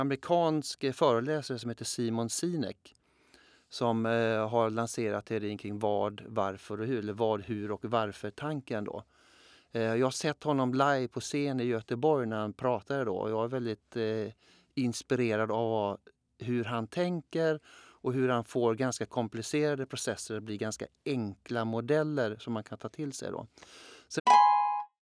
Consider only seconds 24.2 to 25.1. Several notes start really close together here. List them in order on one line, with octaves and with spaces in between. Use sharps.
B5 G#5 C6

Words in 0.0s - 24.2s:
amerikansk föreläsare som heter Simon Sinek som eh, har lanserat teorin kring vad, varför och hur, eller vad, hur och varför-tanken. Då. Eh, jag har sett honom live på scen i Göteborg när han pratade då och jag är väldigt eh, inspirerad av hur han tänker och hur han får ganska komplicerade processer att bli ganska enkla modeller som man kan ta till sig. Då. Så